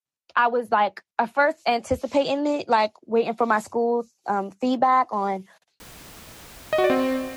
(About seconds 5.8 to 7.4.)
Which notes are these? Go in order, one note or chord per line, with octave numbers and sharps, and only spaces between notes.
D#5
F#4
D5
C4